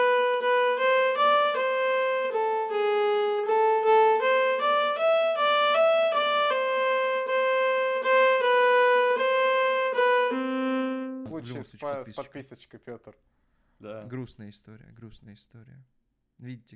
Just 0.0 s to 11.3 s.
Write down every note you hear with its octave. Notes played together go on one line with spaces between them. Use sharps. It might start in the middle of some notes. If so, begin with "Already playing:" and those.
Already playing: B4
B4
C5
D5
C5
A4
G#4
A4
A4
C5
D5
E5
D5
E5
D5
C5
C5
C5
B4
C5
B4
C4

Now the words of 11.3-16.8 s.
в случае любом с, случае по- с подписочка. подписочкой, Петр. Да. Грустная история, грустная история. Видите